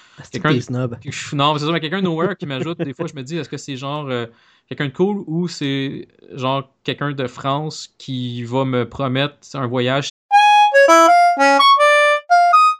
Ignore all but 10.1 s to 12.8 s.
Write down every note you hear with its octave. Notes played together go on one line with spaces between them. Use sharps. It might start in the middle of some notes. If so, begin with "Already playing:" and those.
G#5
C#5
E4
F5
C#4
C#6
D5
F5
D#6